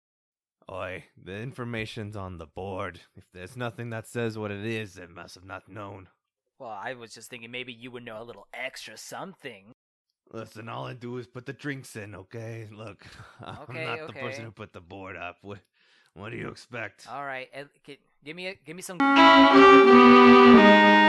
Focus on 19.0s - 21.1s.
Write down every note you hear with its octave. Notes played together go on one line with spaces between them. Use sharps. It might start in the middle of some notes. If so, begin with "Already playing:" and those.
Already playing: C#4
E4
G4
B3 G4
G#3 D#4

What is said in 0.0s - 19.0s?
Oi, the information's on the board. If there's nothing that says what it is, it must have not known. Well, I was just thinking maybe you would know a little extra something. Listen, all I do is put the drinks in, okay? Look, I'm Okay, not the okay. person who put the board up. What, what do you expect? All right, eh, gi- give me a, give me some